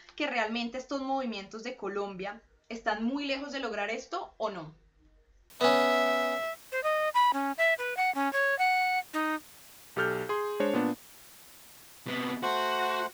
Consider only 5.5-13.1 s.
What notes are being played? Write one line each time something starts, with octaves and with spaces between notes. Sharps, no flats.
B3 C#4 E5
C5
D#5
B5
C#4
E5
B4
F#5
C#4
C#5
F#5
D#4
B1 G4 A4 F6 G6
G#4 C6
G#3 D4 C5 C#5
A#2 B3 D4
C3 B3
A3 F#4 C5 F#5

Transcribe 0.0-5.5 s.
que realmente estos movimientos de Colombia están muy lejos de lograr esto o no?